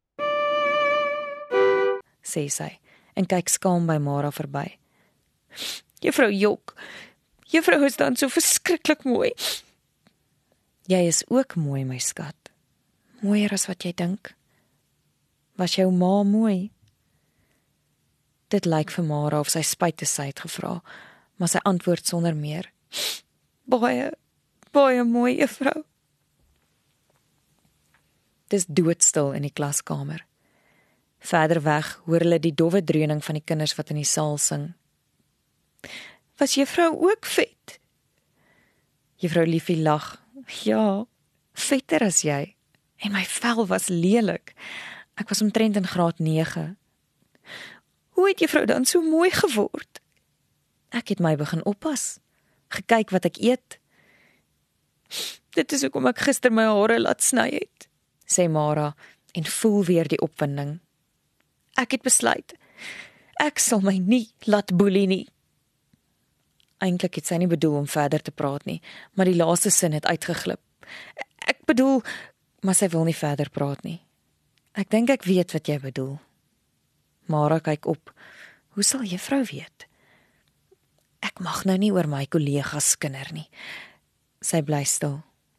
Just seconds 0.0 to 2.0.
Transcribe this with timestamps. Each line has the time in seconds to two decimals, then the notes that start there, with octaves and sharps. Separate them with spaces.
0.20 D5
1.52 G4 B4